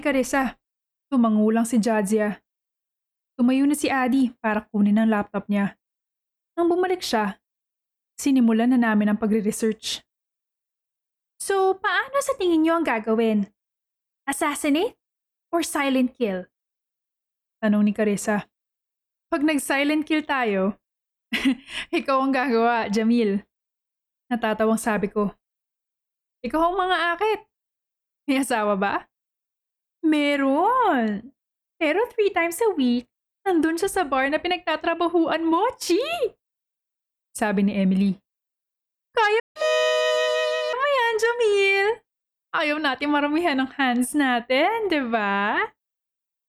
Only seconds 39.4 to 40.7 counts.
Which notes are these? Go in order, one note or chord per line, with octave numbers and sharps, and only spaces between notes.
B4 D#5